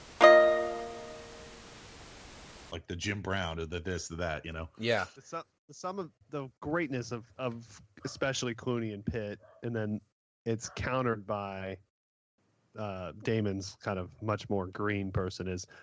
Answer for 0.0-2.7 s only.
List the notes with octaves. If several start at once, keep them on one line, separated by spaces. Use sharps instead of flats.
A#3 F4 D#5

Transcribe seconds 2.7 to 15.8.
Like the Jim Brown or the this, the that, you know? Yeah, the sum, the sum of the greatness of of especially Clooney and Pitt, and then it's countered by uh, Damon's kind of much more green person is